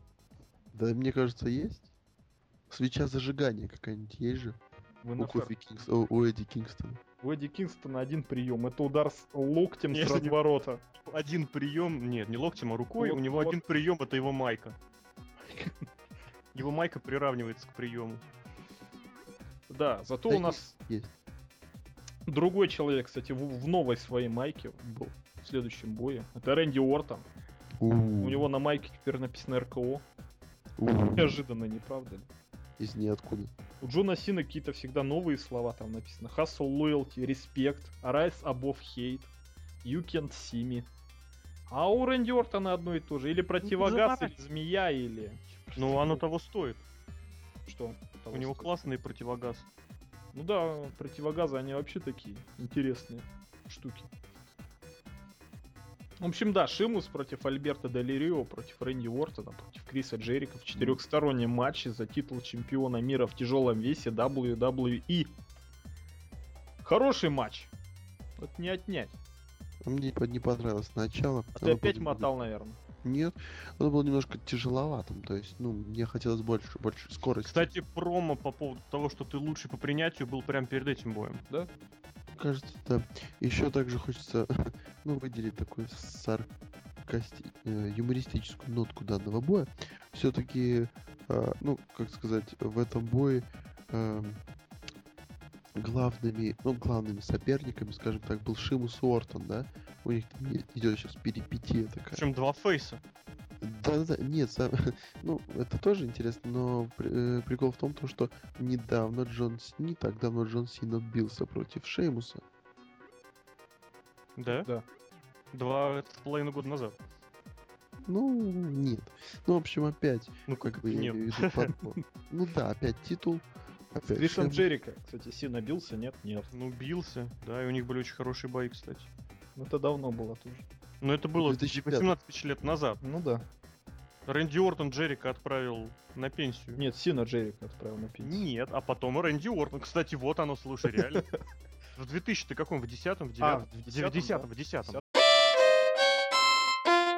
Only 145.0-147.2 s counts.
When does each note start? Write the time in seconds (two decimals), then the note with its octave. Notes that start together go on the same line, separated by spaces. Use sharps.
145.14 D5 E5
145.56 C5 D#5
145.96 C#5 G5
146.31 C6 E6
146.85 F4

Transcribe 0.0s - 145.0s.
Да, мне кажется, есть. Свеча зажигания какая-нибудь есть же. Вы У Кофи Кингс... о, у Эдди Кингстона. У Эдди Кингстона один прием. Это удар с локтем Если с не- разворота. Один прием, нет, не локтем, а рукой. Вот- У него вот. один прием, это его майка. Его майка приравнивается к приему. Да, зато Да у нас есть. другой человек, кстати, в, в новой своей майке был в следующем бое. Это Рэнди Уортон. У него на майке теперь написано РКО. Неожиданно, не правда ли? Из ниоткуда. У Джона Сина какие-то всегда новые слова там написано. Hustle, loyalty, respect, rise above hate, you can't see me. А у Рэнди Ортона одно и то же. Или противогаз, или змея, или... Ну, оно того стоит. Что? У него классный противогаз. Ну да, противогазы, они вообще такие интересные штуки. В общем, да, Шимус против Альберта Делирио, против Рэнди Уортона, против Криса Джерика в четырехстороннем матче за титул чемпиона мира в тяжелом весе WWE. Хороший матч. Вот не отнять. Мне не понравилось начало. А ты опять было- мотал, наверное. Нет, оно было немножко тяжеловатым. То есть, ну, мне хотелось больше, больше скорости. Кстати, промо по поводу того, что ты лучший по принятию, был прям перед этим боем. Кажется, да. Еще также хочется, ну, выделить такой саркасти... э, юмористическую нотку данного боя. Все-таки, ну, как сказать, в этом бое эм, главными, ну, главными соперниками, скажем так, был Шимус Уортон, да? У них там идет сейчас перипетия такая. Причем два фейса. Да-да-да, нет, сам- ну, это тоже интересно, но при- э, прикол в том, то, что недавно Джон не так давно Джон Сина бился против Шеймуса. Да? Да. Два с половиной года назад. Ну, нет. Ну, в общем, опять, Ну как бы, я нет. имею в виду подбор. Ну да, опять титул. Опять. Джерика. Кстати, Сина бился, нет? Нет. Ну, бился, да, и у них были очень хорошие бои, кстати. Ну, Это давно было тоже. Но это было 2005. 18 тысяч лет назад. Ну да. Рэнди Ортон Джерика отправил на пенсию. Нет, Сина Джерика отправил на пенсию. Нет, а потом Рэнди Ортон. Кстати, вот оно, слушай, реально. В 2000 ты каком? В 10 в 9 А, в в 10 10-м, в 10 да.